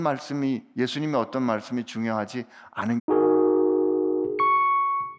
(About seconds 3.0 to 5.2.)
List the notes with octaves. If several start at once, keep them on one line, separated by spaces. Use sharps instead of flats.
D#4 F#4 G#4 A#4
C#6 C#7